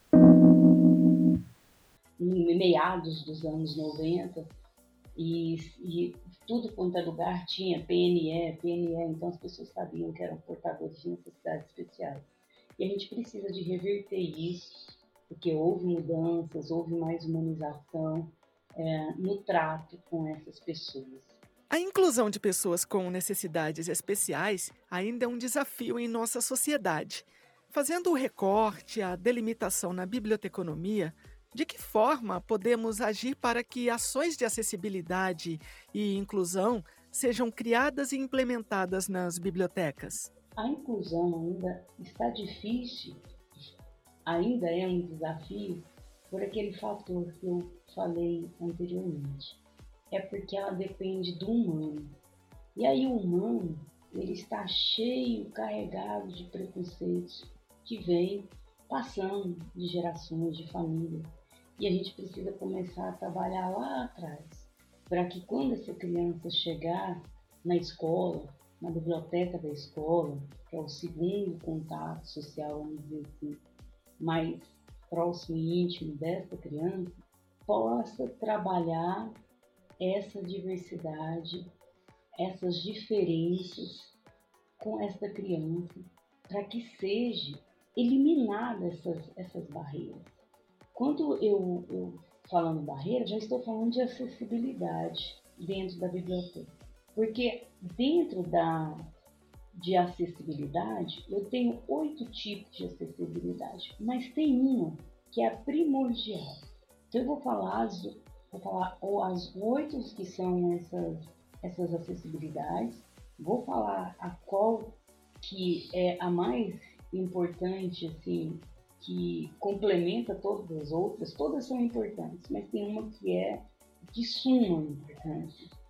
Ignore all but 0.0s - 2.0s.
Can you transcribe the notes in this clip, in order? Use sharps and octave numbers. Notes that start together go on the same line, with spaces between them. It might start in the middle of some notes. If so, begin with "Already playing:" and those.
F3 B3 C4 D#4